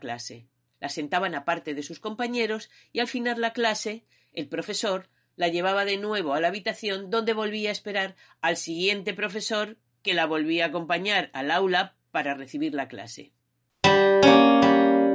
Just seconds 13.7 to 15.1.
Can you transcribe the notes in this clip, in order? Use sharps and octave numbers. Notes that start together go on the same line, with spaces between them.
G3
A#3 C#4
G3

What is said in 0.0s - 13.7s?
clase. La sentaban aparte de sus compañeros y al final la clase, el profesor la llevaba de nuevo a la habitación donde volvía a esperar al siguiente profesor que la volvía a acompañar al aula para recibir la clase.